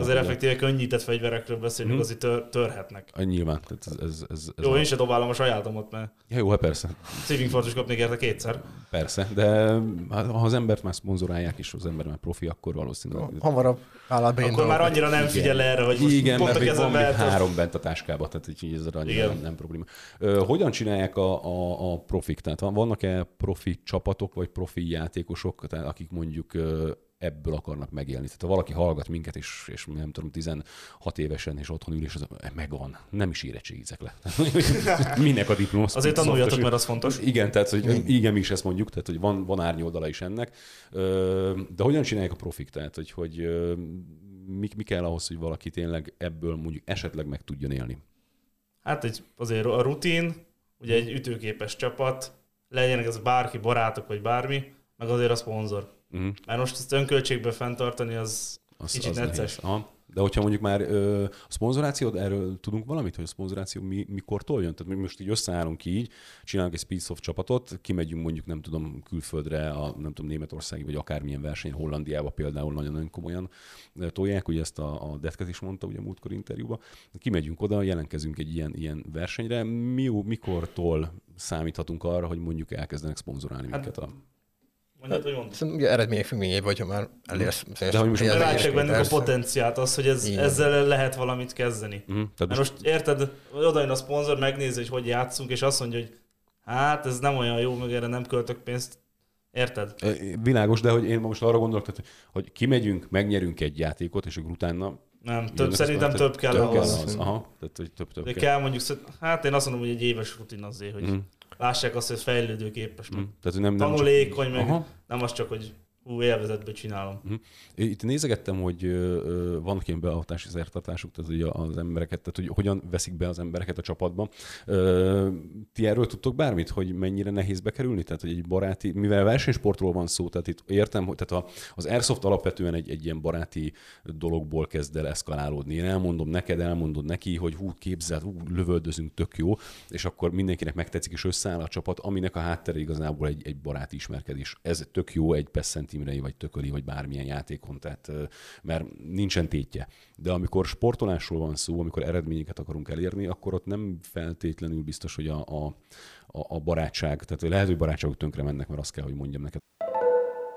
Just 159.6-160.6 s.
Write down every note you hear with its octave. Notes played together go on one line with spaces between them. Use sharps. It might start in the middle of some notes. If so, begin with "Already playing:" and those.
E5
C5
A5
B4